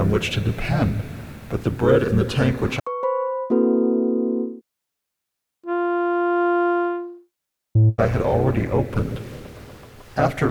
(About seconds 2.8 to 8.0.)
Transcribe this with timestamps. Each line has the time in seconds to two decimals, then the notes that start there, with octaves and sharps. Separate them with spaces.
2.86 B4 C#6
3.03 C5 B5
3.50 A#3 C4 E4 F#4 A4 B4
5.66 F4
7.75 A2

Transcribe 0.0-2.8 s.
on which to depend but the bread in the tank which